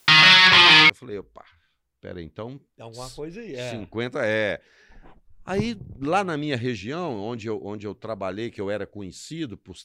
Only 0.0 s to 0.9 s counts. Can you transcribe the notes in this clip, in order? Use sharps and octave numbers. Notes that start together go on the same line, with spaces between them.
D#3
F#3
F3
D#3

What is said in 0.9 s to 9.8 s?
Eu falei, opa, peraí, então Tem alguma coisa aí. É. 50 é. Aí, lá na minha região, onde eu, onde eu trabalhei, que eu era conhecido por